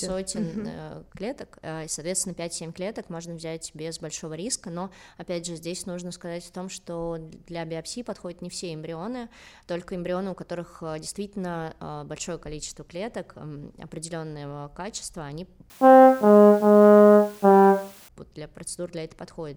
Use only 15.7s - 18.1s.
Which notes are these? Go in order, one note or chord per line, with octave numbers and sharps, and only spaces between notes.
C4
G#3
G#3
G3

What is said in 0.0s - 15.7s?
сотен угу. клеток, э, и, соответственно, 5-7 клеток можно взять без большого риска, но, опять же, здесь нужно сказать о том, что для биопсии подходят не все эмбрионы, только эмбрионы, у которых э, действительно э, большое количество клеток определенного качества, они